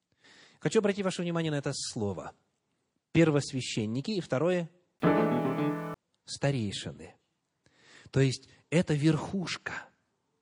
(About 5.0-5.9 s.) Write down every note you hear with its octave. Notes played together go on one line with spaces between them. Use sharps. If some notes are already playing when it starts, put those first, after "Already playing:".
D3 E3 F3 G#3 D4 A4
F3 A3
B2
C3
D3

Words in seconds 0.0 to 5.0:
Хочу обратить ваше внимание на это слово. Первосвященники и второе–